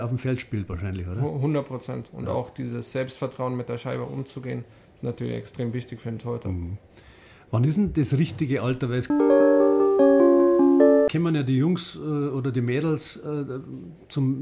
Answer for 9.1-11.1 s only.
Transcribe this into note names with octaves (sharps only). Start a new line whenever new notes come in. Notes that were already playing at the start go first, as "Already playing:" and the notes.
Already playing: D4
G4 A#4
C#5
D4 A#4
G4
G4
C#4 C#5
F4
F4
C#4
A4 D5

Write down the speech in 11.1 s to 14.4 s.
kommen ja die Jungs äh, oder die Mädels äh, zum